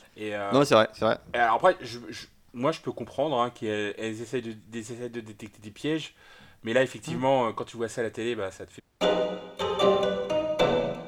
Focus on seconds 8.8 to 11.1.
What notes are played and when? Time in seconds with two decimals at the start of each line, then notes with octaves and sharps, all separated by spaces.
9.01 C4 D#4 G#4 A#4 B4 F5
9.60 G#4 A4 C5
9.79 G3 C4 F4 G4 D5
10.03 B4
10.30 D#4
10.59 C#3 E3 A#3 B3 D4 E4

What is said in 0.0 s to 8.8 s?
Et, euh, non, c'est vrai, c'est vrai. alors après, je, moi, je peux comprendre hein, qu'elles essayent de, de détecter des pièges. Mais là, effectivement, euh, quand tu vois ça à la télé, bah, ça te fait